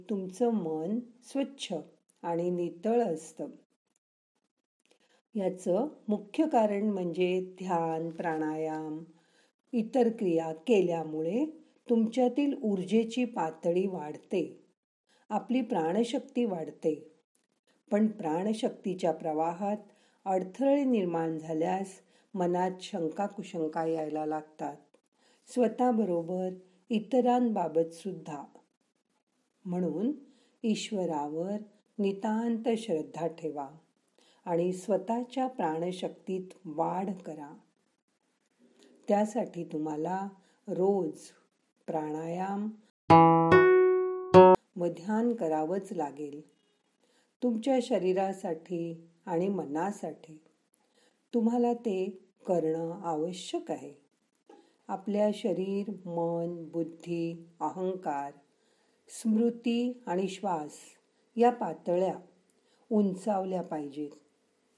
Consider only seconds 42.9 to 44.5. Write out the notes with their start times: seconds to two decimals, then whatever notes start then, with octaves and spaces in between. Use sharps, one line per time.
43.10 E3
43.52 F#4
44.34 F#3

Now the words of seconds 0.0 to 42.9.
तुमचं मन स्वच्छ आणि नितळ असतं. याचं मुख्य कारण म्हणजे ध्यान प्राणायाम इतर क्रिया केल्यामुळे तुमच्यातील ऊर्जेची पातळी वाढते. आपली प्राणशक्ती वाढते. पण प्राणशक्तीच्या प्रवाहात अडथळे निर्माण झाल्यास मनात शंका कुशंका यायला लागतात. स्वतःबरोबर इतरांबाबत सुद्धा. म्हणून ईश्वरावर नितांत श्रद्धा ठेवा आणि स्वतःच्या प्राणशक्तीत वाढ करा. त्यासाठी तुम्हाला रोज प्राणायाम